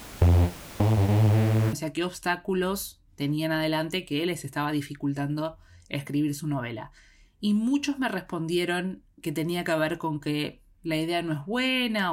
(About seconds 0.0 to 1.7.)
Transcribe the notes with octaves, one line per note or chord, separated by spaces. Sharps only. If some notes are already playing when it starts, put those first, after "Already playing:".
F2
G#2
A2
G2
G#2
A2
G#2
A2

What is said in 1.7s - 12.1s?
o sea, qué obstáculos tenían adelante que les estaba dificultando escribir su novela y muchos me respondieron que tenía que ver con que la idea no es buena